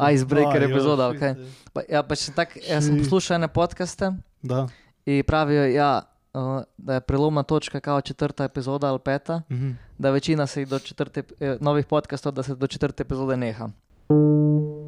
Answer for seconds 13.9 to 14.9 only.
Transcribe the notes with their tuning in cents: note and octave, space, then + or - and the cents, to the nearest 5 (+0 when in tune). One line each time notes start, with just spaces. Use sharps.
D3 +35